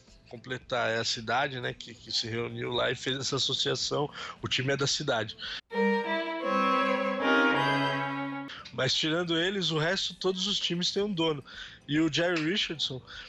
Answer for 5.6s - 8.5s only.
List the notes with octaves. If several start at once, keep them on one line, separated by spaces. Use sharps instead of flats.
G3 A#4
E4
G3 C4 B4 C#5
C4 C#4 D#4 F4 G4 A#4
C#3 G#4 B4 C#5 E5 G6
C#4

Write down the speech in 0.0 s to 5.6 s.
completar é a cidade, né, que, que, se reuniu lá e fez essa associação. O time é da cidade.